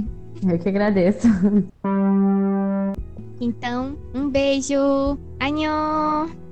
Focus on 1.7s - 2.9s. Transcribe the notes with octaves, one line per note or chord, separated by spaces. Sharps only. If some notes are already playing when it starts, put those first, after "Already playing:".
G3